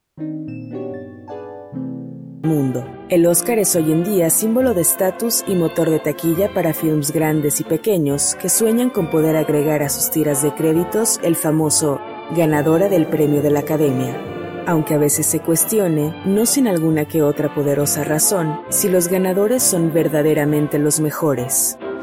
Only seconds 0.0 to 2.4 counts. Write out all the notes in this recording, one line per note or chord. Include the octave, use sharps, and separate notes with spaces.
D#3 C4 D4 D#4
A#2 C4 E7
B3 D4 D#4 F#4 G4 C#5
G2 A6
G#4 B4 D5 F#5 G#5 A5
C3 E3 A3 C4